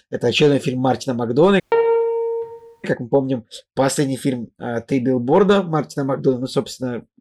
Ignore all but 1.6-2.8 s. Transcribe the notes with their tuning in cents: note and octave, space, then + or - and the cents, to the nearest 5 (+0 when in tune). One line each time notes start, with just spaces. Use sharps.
A#4 -20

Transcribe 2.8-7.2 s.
Как мы помним, последний фильм э, «Ты билборда» Мартина Макдона. Ну, собственно,